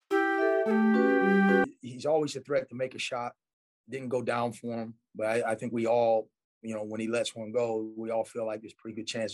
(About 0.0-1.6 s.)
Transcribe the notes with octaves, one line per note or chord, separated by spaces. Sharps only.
E4 G4
A4 E5
A3 G4 A4
C#4 F#4 B4
G3
C#4 F#4 B4